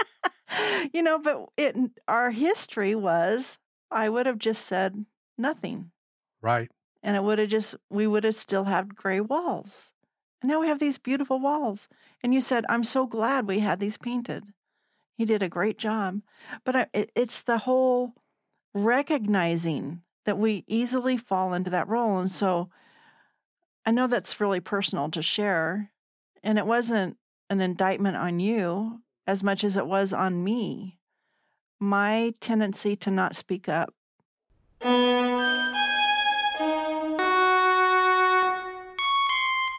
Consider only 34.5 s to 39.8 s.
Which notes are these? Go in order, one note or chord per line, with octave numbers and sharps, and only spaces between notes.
B3
G6
G#5
D#4
F#4
C#6
C6